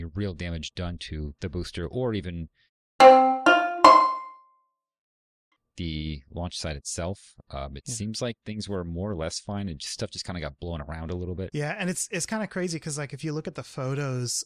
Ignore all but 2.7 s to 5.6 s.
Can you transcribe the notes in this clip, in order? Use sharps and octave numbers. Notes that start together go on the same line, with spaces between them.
C4
F4
C6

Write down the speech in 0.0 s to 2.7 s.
real damage done to the booster or even